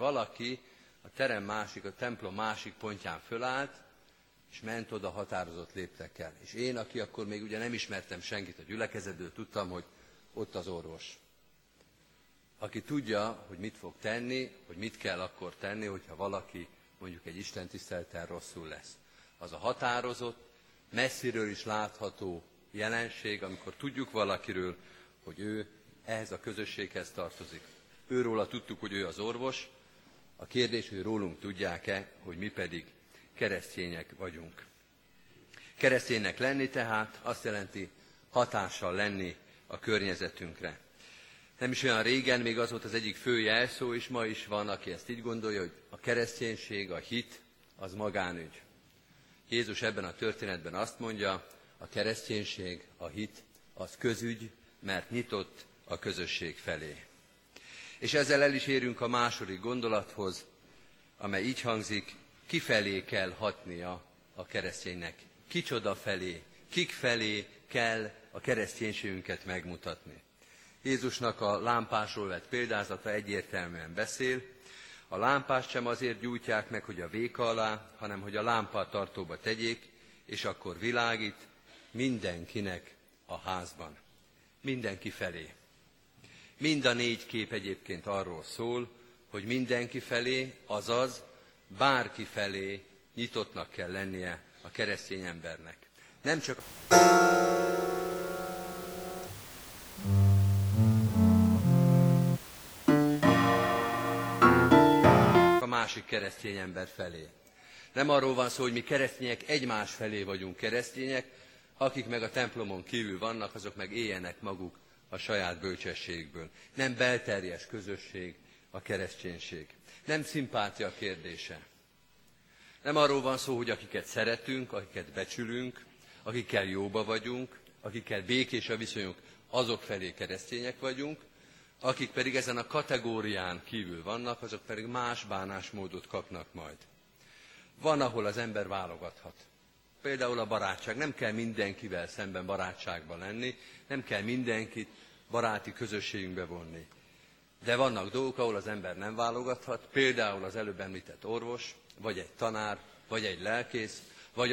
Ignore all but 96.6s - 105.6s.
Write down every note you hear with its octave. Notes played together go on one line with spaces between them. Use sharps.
F3 F#3 E4 F4 A4 A#4
G2
A2
F#2 A3
C3 F3
D3
A1 F#2 A#2
F2 B2 C#6 E6 F6
D3 E4 A#4 A5
A#1 F2 C3 F3 G#3
F4